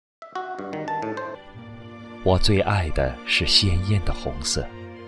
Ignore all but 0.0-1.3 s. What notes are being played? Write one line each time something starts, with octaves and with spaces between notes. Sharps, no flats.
E5
F#4
G2
D#3
A5
A2
C5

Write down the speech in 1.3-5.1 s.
我最爱的是鲜艳的红色，